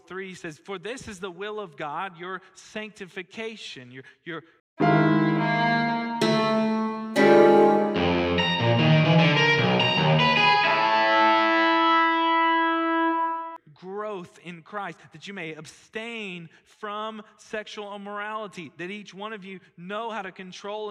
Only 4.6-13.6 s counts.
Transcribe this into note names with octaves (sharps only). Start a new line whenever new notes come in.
D#3 G#3 E4 F5
A#3
A3
D#3 G3 G#3 C#4 F4 G4 A4
F2
A#5
A#2
D#3
E3
D3
A#4
B1
A#5
D#2
B4
G#4
E4 A5